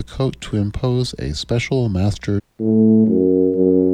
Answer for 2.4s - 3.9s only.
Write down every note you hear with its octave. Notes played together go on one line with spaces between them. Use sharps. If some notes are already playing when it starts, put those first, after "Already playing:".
A2
F#2
F#2